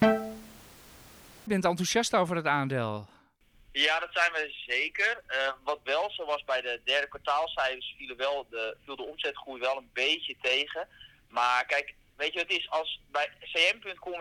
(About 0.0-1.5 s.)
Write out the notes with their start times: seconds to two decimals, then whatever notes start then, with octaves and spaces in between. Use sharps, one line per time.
0.02 A3 E5 G5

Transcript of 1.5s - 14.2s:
bent enthousiast over het aandeel. Ja, dat zijn we zeker. Eh, wat wel zo was bij de derde kwartaalcijfers viel, wel de, viel de omzetgroei wel een beetje tegen. Maar kijk, weet je het is? Als bij cm.com